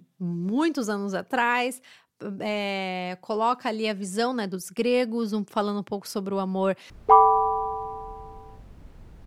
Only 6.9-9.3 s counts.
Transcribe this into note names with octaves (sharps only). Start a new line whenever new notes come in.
A4 G5 B5 D6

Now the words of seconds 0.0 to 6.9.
muitos anos atrás, é, coloca ali a visão né, dos gregos, um, falando um pouco sobre o amor